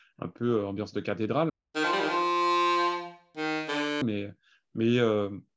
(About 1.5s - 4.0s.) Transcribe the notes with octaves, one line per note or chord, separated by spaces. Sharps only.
D#3
F3
G3
D#3
F3
D#3
D3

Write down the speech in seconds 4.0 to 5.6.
Mais, mais